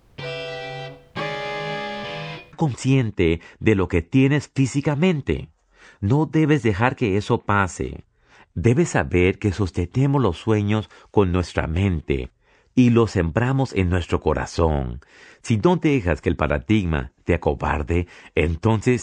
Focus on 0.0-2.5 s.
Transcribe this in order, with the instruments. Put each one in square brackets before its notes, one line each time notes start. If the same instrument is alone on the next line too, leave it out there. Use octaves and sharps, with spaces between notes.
[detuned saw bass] C#3 [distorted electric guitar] G4 [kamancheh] B4 E5
[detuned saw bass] D#3 [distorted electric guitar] G#3 C#4 [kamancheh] G#4 [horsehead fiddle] D5
[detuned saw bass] D#3 [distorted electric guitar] F4 B4